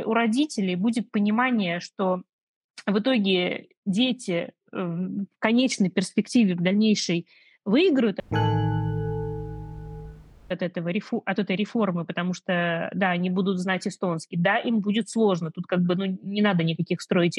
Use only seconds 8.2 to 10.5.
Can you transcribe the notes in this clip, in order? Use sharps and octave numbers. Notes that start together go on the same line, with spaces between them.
A1 D#3 A4 G#5 F#6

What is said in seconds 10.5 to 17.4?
от, этого, от этой реформы, потому что, да, они будут знать эстонский, да, им будет сложно. Тут как бы ну, не надо никаких строить